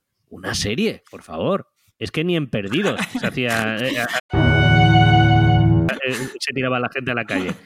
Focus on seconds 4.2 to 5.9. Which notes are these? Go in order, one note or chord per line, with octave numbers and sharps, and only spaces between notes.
D1 E2 F#5